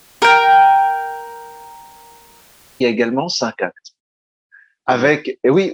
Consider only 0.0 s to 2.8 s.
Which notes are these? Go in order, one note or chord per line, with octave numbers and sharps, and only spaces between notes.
A#4 G5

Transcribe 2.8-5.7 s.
y a également cinq actes. Avec, et oui,